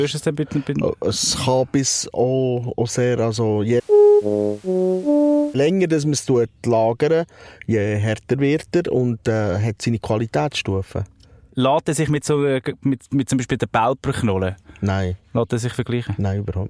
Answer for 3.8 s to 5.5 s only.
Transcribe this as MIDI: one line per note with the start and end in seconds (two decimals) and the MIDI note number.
3.90 4.18 68
4.22 4.52 44
4.65 4.99 54
5.05 5.47 62